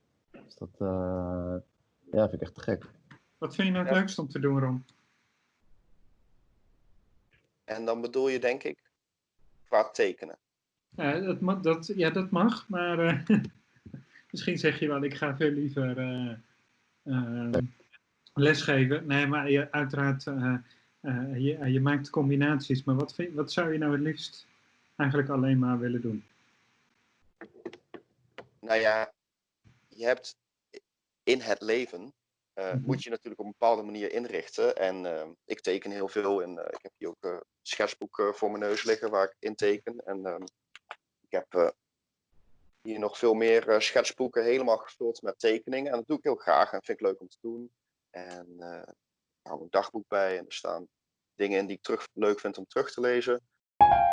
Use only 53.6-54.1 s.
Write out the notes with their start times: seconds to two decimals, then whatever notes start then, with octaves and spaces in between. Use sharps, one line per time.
53.81 G#5
53.91 F5 G5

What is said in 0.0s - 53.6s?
Dus dat, eh, ja, vind ik echt te gek. Wat vind je nou het Ja. leukst om te doen, Ron? En dan bedoel je denk ik qua tekenen. Ja, dat, ma- dat, ja, dat mag, maar eh, misschien zeg je wel, ik ga veel liever eh, eh, lesgeven. Nee, maar je, uiteraard, eh, eh, je, je maakt combinaties. Maar wat, vind, wat zou je nou het liefst eigenlijk alleen maar willen doen? Nou ja, je hebt in het leven eh, Mhm. moet je natuurlijk op een bepaalde manier inrichten. En eh, ik teken heel veel en eh, ik heb hier ook een schetsboek eh, voor mijn neus liggen waar ik in teken. En ehm, ik heb hier nog veel meer schetsboeken helemaal gevuld met tekeningen. En dat doe ik heel graag en vind ik leuk om te doen. En ik hou een dagboek bij en er staan dingen in die ik terug, leuk vind om terug te lezen.